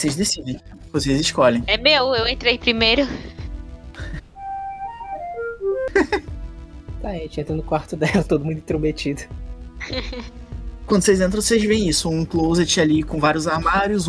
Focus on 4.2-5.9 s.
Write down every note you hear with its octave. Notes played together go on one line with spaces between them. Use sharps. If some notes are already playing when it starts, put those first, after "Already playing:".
G5
A#5
G5
D#5
F5
A#4
G4
C5